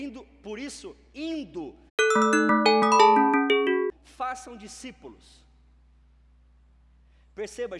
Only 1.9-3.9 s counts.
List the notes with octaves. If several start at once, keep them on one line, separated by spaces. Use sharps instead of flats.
A4 F#6
E6
A3
E6
D#4 F#6
A3
A4 G#5
A3 D#6
B5
G#4 A5
C#4
C#4
G#4
F#4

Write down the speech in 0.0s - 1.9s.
indo, por isso, indo,